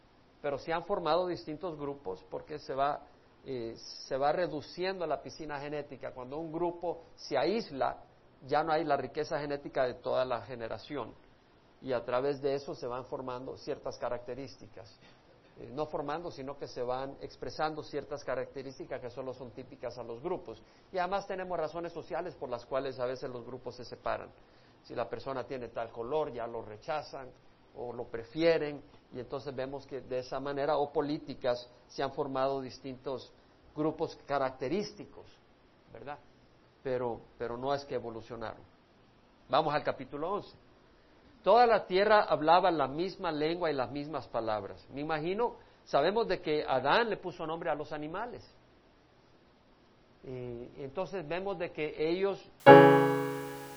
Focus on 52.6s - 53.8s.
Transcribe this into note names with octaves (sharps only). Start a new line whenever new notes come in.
C#3 E3 C#5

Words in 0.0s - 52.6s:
pero se han formado distintos grupos porque se va, eh, se va reduciendo la piscina genética. Cuando un grupo se aísla, ya no hay la riqueza genética de toda la generación y a través de eso se van formando ciertas características. Eh, no formando, sino que se van expresando ciertas características que solo son típicas a los grupos. Y además tenemos razones sociales por las cuales a veces los grupos se separan. Si la persona tiene tal color, ya lo rechazan o lo prefieren, y entonces vemos que de esa manera, o políticas, se han formado distintos grupos característicos, ¿verdad? Pero, pero no es que evolucionaron. Vamos al capítulo 11. Toda la tierra hablaba la misma lengua y las mismas palabras. Me imagino, sabemos de que Adán le puso nombre a los animales. Y entonces vemos de que ellos